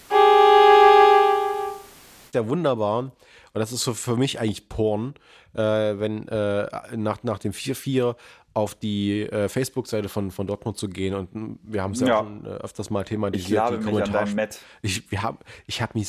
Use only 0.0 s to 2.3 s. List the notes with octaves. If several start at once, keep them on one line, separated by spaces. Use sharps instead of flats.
G4 G#4